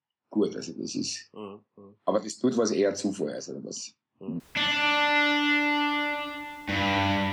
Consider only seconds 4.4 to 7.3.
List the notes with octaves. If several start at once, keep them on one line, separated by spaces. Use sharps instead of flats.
D4
G2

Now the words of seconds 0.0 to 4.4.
gut. Also das ist, mhm. Mhm. aber das tut was eher Zufall, also was, Mhm.